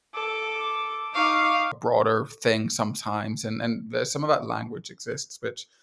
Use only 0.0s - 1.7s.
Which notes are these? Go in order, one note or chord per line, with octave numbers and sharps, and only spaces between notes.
A4 D6
D#4 F5 C#6 D6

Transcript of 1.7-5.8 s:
broader thing sometimes, and and there's some of that language exists, which